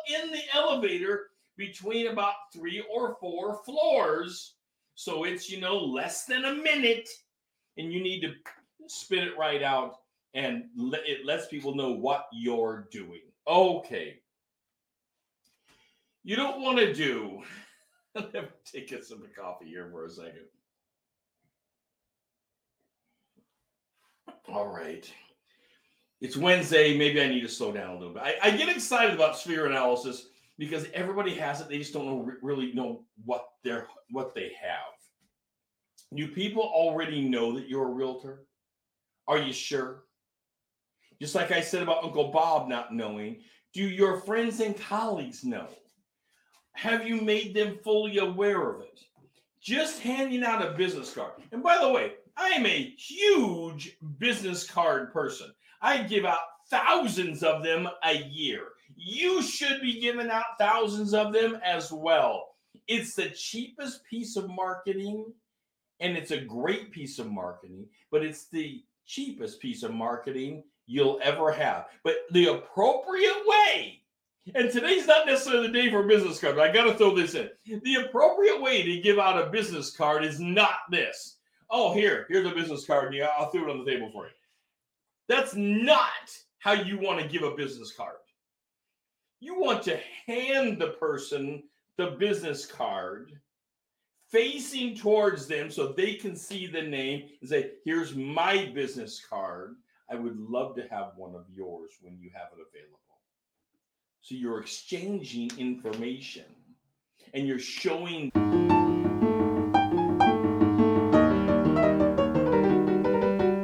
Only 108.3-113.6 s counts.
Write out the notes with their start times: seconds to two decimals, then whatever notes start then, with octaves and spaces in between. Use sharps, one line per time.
108.35 G#2
108.52 F3
108.69 G#2 A5
108.87 F3
109.04 G#2
109.21 A3
109.39 G#2
109.56 G#2
109.74 G#2 G5
109.91 F3
109.97 G#5
110.09 G#2
110.20 G5
110.26 A3
110.44 G#2
110.61 G#2
110.78 A3
110.96 G#2
111.13 D#2 D#5
111.30 G3
111.48 D#2 D5
111.65 D#3
111.76 E5
111.83 G3 D#5
112.00 D#2 D5
112.17 D#2 C#5
112.35 D#3 C5
112.46 B4
112.52 G3 A#4
112.63 G4
112.69 D#3 F#4
112.87 G3 F#4
113.04 G3 B4
113.13 A#4
113.21 G3 B4
113.39 G3 F#4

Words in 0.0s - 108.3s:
in the elevator between about three or four floors. So it's, you know, less than a minute, and you need to spit it right out and let, it lets people know what you're doing. Okay. You don't want to do. Take a sip of coffee here for a second. All right. It's Wednesday. Maybe I need to slow down a little bit. I, I get excited about sphere analysis because everybody has it. They just don't know really know what they're what they have. Do people already know that you're a realtor? Are you sure? Just like I said about Uncle Bob not knowing, do your friends and colleagues know? Have you made them fully aware of it? Just handing out a business card. And by the way, I am a huge business card person. I give out thousands of them a year. You should be giving out thousands of them as well. It's the cheapest piece of marketing, and it's a great piece of marketing, but it's the cheapest piece of marketing you'll ever have. But the appropriate way, and today's not necessarily the day for a business card, but I got to throw this in. The appropriate way to give out a business card is not this. Oh, here, here's a business card. Yeah, I'll throw it on the table for you. That's not how you want to give a business card. You want to hand the person the business card facing towards them so they can see the name and say, Here's my business card. I would love to have one of yours when you have it available. So you're exchanging information and you're showing